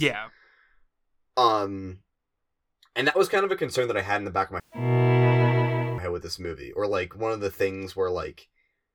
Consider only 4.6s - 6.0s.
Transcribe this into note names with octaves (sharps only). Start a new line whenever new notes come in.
B2 E4 A#4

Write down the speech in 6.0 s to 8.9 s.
head with this movie or like one of the things where like